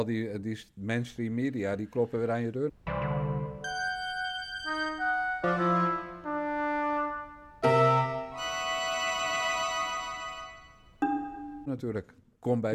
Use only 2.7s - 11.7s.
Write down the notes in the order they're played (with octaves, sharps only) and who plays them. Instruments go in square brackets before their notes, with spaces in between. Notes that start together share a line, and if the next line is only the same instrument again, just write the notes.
[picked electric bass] C2 [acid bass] E3 [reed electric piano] C5 D5 B5
[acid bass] D3
[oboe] F#5 [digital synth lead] G6
[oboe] D#4
F#5
[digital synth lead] F3 [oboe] D5
[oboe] E4
[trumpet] D4
[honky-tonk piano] C3 A#4 [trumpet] E5
[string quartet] E5 F#5 B5 C#6 D#6 F#6
[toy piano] D4